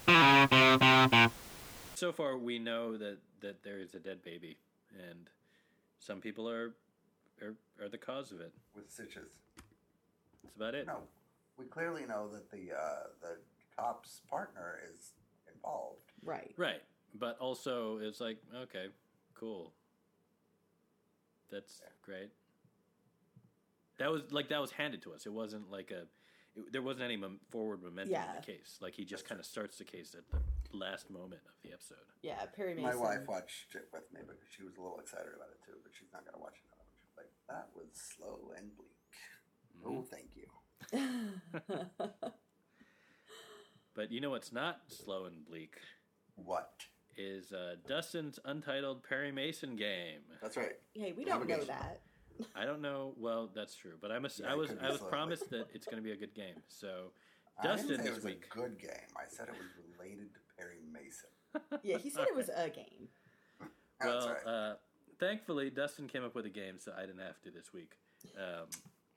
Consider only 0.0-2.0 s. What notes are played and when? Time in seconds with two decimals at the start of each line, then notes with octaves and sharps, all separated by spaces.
0.08 F3
0.14 E3
0.22 C#3
0.52 C3
0.82 C3
1.13 A#2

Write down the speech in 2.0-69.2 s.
so far we know that that there is a dead baby, and some people are are, are the cause of it. With stitches. That's about it. No, we clearly know that the uh, the cop's partner is involved. Right. Right. But also, it's like, okay, cool. That's Yeah. great. That was like that was handed to us. It wasn't like a. It, there wasn't any mom- forward momentum in the case. Like he just kind of starts the case at the last moment of the episode. Yeah, Perry Mason. My wife watched it with me but she was a little excited about it too, but she's not going to watch it. Now. She's like, that was slow and bleak. Oh, thank you. But you know what's not slow and bleak What? is uh, Dustin's untitled Perry Mason game. That's right. Hey, we don't know Navigation. that. I don't know. Well, that's true, but I'm a, Yeah, I was I was slow, promised that it's going to be a good game. So I Dustin didn't say this it was week. a good game. I said it was related to Perry Mason. Yeah, he said it was a game. Well, right. uh, thankfully Dustin came up with a game, so I didn't have to this week. Um,